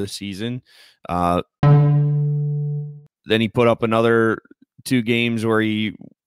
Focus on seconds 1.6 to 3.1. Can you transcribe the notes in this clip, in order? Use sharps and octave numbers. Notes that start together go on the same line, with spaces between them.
D3